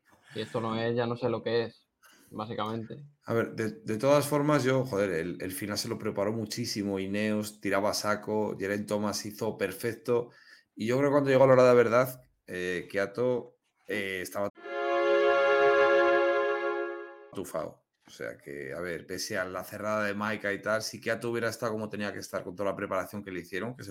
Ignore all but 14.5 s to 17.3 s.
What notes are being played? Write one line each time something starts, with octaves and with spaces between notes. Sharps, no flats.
F4 G#4 C#5